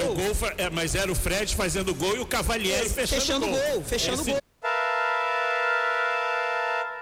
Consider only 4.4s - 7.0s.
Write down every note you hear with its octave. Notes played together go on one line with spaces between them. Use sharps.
A#4 B4 E5 F5 A5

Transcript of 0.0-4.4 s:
Era o gol, é, mas era o Fred fazendo gol e o Cavalieri fechando, fechando gol, fechando Esse gol.